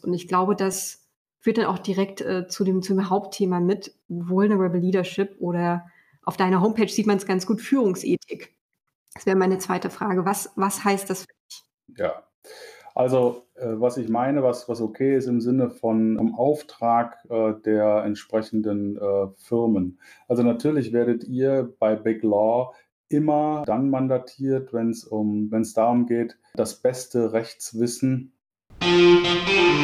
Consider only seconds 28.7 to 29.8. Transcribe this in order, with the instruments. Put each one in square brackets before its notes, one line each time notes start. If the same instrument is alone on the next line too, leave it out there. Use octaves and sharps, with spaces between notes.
[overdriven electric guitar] F3
F3
G3
F3
D3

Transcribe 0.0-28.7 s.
Und ich glaube, das führt dann auch direkt äh, zu dem, zum Hauptthema mit Vulnerable Leadership oder auf deiner Homepage sieht man es ganz gut, Führungsethik. Das wäre meine zweite Frage. Was, was heißt das für dich? Ja, also, äh, was ich meine, was, was okay ist im Sinne von einem Auftrag äh, der entsprechenden äh, Firmen. Also natürlich werdet ihr bei Big Law immer dann mandatiert, wenn es um, wenn es darum geht, das beste Rechtswissen